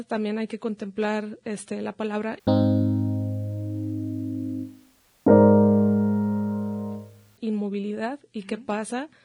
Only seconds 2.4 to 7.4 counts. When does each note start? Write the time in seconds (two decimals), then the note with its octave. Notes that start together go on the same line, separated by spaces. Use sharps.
2.47 G#2 C4 D#4
5.26 G#2 A#4 C5 D5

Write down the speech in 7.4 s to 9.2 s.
inmovilidad y qué pasa